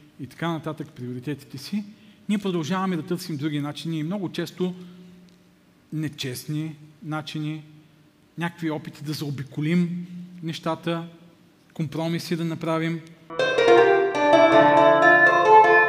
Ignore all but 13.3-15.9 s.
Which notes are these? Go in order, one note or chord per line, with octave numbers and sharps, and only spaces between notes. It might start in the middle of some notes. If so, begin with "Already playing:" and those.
Already playing: E3
C5
A#4
F4
G4
D4
E4
D3 F3 A3 D4
E4
F4
C5
A4
F4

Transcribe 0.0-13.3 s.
и така нататък, приоритетите си, ние продължаваме да търсим други начини и много често нечестни начини, някакви опити да заобиколим нещата, компромиси да направим.